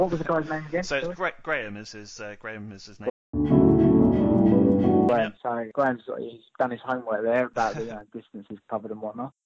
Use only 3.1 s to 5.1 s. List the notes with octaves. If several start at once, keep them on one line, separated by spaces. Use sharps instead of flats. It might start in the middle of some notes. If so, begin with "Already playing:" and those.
D2
C#3 F#3 A3 E4
A2
F#3 A3 C#4
B1
A2 G3 D4
A2
G3 C#4 G4 B4
G2
E3 A3 D4 F#4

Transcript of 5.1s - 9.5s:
Graham. yeah. So Graham's he's done his homework there about the know, distances covered and whatnot.